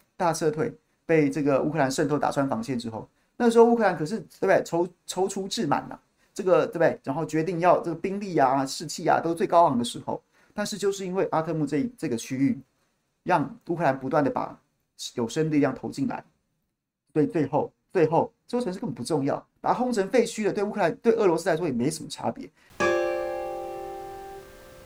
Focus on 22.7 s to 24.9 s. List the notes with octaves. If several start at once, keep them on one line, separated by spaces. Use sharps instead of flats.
F4 G4 A4 C5 D5 G#5 C#6 D6